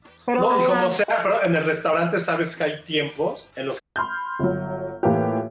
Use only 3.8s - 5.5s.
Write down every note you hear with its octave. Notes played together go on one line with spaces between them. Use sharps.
B5 C6 F6 G6
G1 F#3
A2 E3 A#3 F4 G4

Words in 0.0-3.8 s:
Pero, No, y como sea, pero en el restaurante sabes que hay tiempos en los